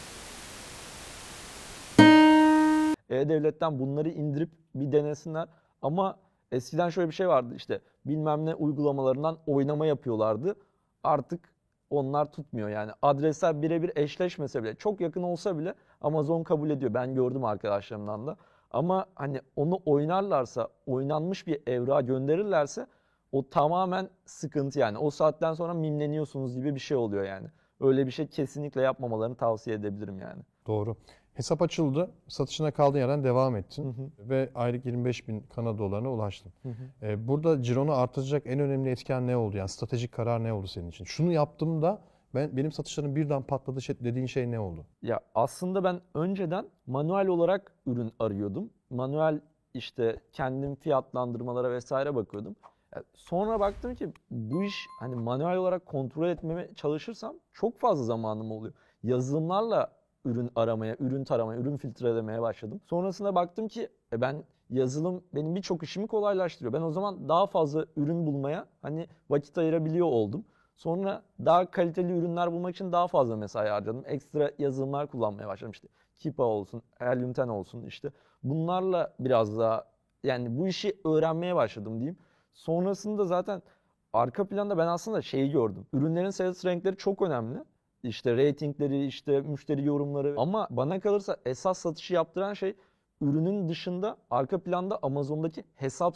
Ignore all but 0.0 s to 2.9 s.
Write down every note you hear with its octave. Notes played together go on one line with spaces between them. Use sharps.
D#4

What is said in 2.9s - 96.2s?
E-Devlet'ten bunları indirip bir denesinler. Ama eskiden şöyle bir şey vardı işte bilmem ne uygulamalarından oynama yapıyorlardı. Artık onlar tutmuyor yani. Adresler birebir eşleşmese bile, çok yakın olsa bile Amazon kabul ediyor. Ben gördüm arkadaşlarımdan da. Ama hani onu oynarlarsa, oynanmış bir evrağı gönderirlerse o tamamen sıkıntı yani. O saatten sonra mimleniyorsunuz gibi bir şey oluyor yani. Öyle bir şey kesinlikle yapmamalarını tavsiye edebilirim yani. Doğru. Hesap açıldı. Satışına kaldığın yerden devam ettin. Ve aylık 25 bin Kanada dolarına ulaştın. Ee, burada cironu artıracak en önemli etken ne oldu? Yani stratejik karar ne oldu senin için? Şunu yaptım da ben benim satışlarım birden patladı şey- dediğin şey ne oldu? Ya aslında ben önceden manuel olarak ürün arıyordum. Manuel işte kendim fiyatlandırmalara vesaire bakıyordum. Sonra baktım ki bu iş hani manuel olarak kontrol etmeye çalışırsam çok fazla zamanım oluyor. Yazılımlarla ürün aramaya, ürün taramaya, ürün filtrelemeye başladım. Sonrasında baktım ki e ben yazılım benim birçok işimi kolaylaştırıyor. Ben o zaman daha fazla ürün bulmaya hani vakit ayırabiliyor oldum. Sonra daha kaliteli ürünler bulmak için daha fazla mesai harcadım. Ekstra yazılımlar kullanmaya başladım işte. Kipa olsun, Helium 10 olsun işte. Bunlarla biraz daha yani bu işi öğrenmeye başladım diyeyim. Sonrasında zaten arka planda ben aslında şeyi gördüm. Ürünlerin sales renkleri çok önemli. İşte ratingleri, işte müşteri yorumları. Ama bana kalırsa esas satışı yaptıran şey ürünün dışında arka planda Amazon'daki hesap